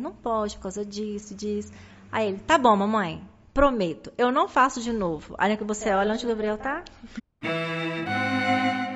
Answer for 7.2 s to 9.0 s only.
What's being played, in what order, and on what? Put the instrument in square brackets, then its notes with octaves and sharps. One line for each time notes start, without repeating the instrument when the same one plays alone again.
[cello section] E3 E4
[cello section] G#2 C4 [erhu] F#5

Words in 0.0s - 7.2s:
Não pode por causa disso, disso. Aí ele, tá bom, mamãe, prometo, eu não faço de novo. Aí que você olha onde o Gabriel tá?